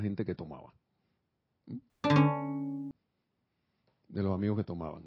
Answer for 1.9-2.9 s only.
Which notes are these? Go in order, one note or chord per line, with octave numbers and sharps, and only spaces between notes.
D4
D3
C#4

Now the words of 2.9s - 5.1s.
De los amigos que tomaban.